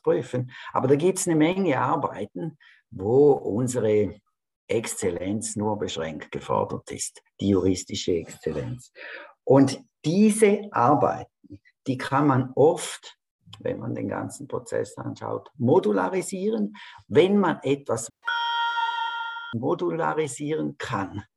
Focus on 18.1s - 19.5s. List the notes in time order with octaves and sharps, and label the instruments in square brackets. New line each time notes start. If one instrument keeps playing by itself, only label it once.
[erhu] A#5 [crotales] F6 F#6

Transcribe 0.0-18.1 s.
prüfen. Aber da gibt es eine Menge Arbeiten, wo unsere Exzellenz nur beschränkt gefordert ist, die juristische Exzellenz. Und diese Arbeiten, die kann man oft, wenn man den ganzen Prozess anschaut, modularisieren. Wenn man etwas